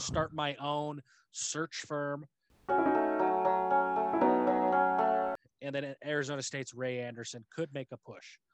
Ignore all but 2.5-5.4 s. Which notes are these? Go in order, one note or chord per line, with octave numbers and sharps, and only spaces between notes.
C#4 F#4
E4
D#4 F#4
A3
F#3
F#3
C#4
A3
E4
F#3 B3 D#4
F#3
C#4
A3